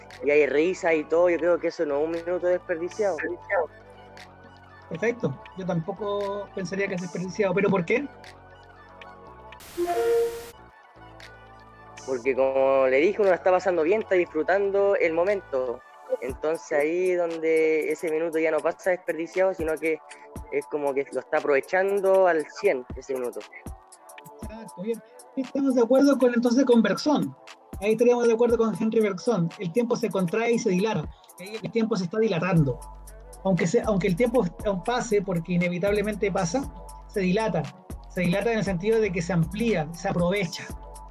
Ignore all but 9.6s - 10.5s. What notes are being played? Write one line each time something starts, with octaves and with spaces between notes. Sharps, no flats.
F4
F5
A#4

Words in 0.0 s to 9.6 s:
y hay risa y todo, yo creo que eso no es un minuto desperdiciado. Perfecto, yo tampoco pensaría que es desperdiciado, pero ¿por qué?